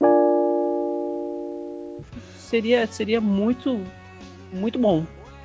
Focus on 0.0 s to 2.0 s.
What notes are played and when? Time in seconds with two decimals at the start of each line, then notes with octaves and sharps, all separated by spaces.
0.01 D4 F4 A#4 D5 G#5